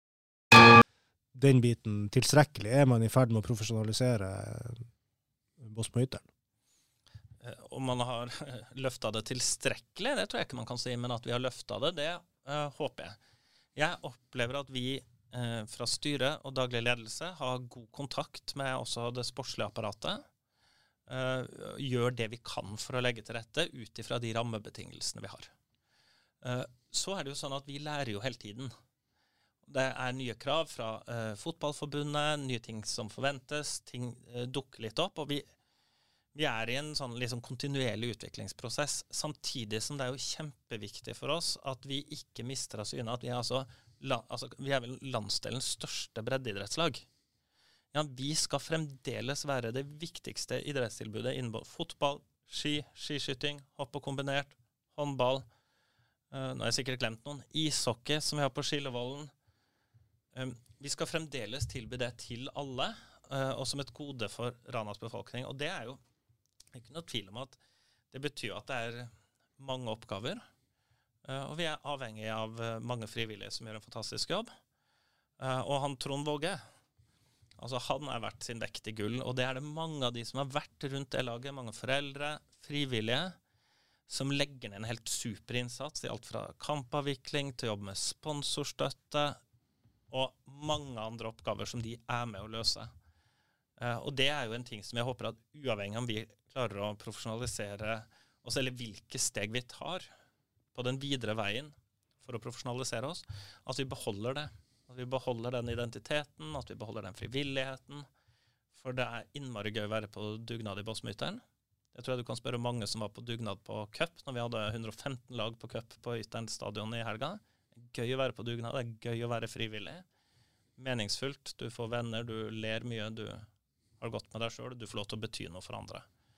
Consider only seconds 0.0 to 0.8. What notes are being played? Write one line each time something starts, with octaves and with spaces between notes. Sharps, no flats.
A#2 G#5 D6 G6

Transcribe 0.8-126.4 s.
den biten tilstrekkelig? Er man i ferd med å profesjonalisere Boston Ytteren? Eh, om man har løfta det tilstrekkelig, det tror jeg ikke man kan si. Men at vi har løfta det, det uh, håper jeg. Jeg opplever at vi uh, fra styret og daglig ledelse har god kontakt med også det sportslige apparatet. Uh, gjør det vi kan for å legge til rette ut ifra de rammebetingelsene vi har. Eh, så er det jo sånn at vi lærer jo hele tiden. Det er nye krav fra uh, Fotballforbundet, nye ting som forventes, ting uh, dukker litt opp. og vi vi er i en sånn liksom kontinuerlig utviklingsprosess, samtidig som det er jo kjempeviktig for oss at vi ikke mister av syne at vi er altså altså, vi er vel landsdelens største breddeidrettslag. Ja, vi skal fremdeles være det viktigste idrettstilbudet innen fotball, ski, skiskyting, hopp og kombinert, håndball. Uh, nå har jeg sikkert glemt noen. Ishockey, som vi har på Skillevollen. Vi skal fremdeles tilby det til alle, uh, og som et gode for Ranas befolkning. Og det er jo ikke noe tvil om at det betyr at det er mange oppgaver. Eh, og vi er avhengig av eh, mange frivillige som gjør en fantastisk jobb. Eh, og han Trond Våge, altså han er verdt sin vekt i gull. Og det er det mange av de som har vært rundt det laget, mange foreldre, frivillige, som legger ned en helt super innsats i alt fra kampavvikling til jobb med sponsorstøtte og mange andre oppgaver som de er med å løse. Og det er jo en ting som jeg håper at uavhengig av om vi klarer å profesjonalisere oss, eller hvilke steg vi tar, på den videre veien for å profesjonalisere oss, at vi beholder det. At vi beholder den identiteten, at vi beholder den frivilligheten. For det er innmari gøy å være på dugnad i Bossmytteren. Jeg tror jeg du kan spørre mange som var på dugnad på cup når vi hadde 115 lag på cup på Ytteren stadion i helga. Det er gøy å være på dugnad, det er gøy å være frivillig. Meningsfullt. Du får venner, du ler mye, du har godt med deg sjøl, du får lov til å bety noe for andre.